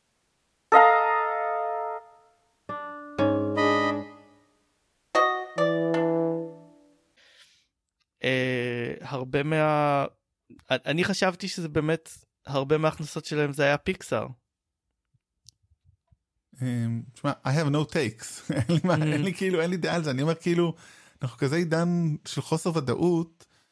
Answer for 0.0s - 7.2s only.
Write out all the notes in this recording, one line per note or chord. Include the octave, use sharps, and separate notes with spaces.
A4 D#5 F5 A#5
D4
G#2 C#4
D4 G#4 D#5 B5
F#4 D#5
E3 D5
D4